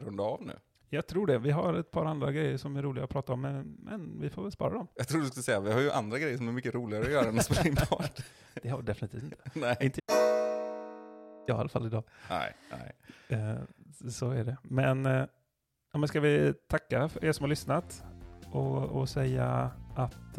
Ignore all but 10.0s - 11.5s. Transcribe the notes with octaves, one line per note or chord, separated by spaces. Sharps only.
A3 D#4 F#4 B4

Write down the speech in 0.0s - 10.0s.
runda av nu. Jag tror det. Vi har ett par andra grejer som är roliga att prata om, men, men vi får väl spara dem. Jag tror du skulle säga, vi har ju andra grejer som är mycket roligare att göra än att spela in part. Det har vi definitivt inte. Nej. Inte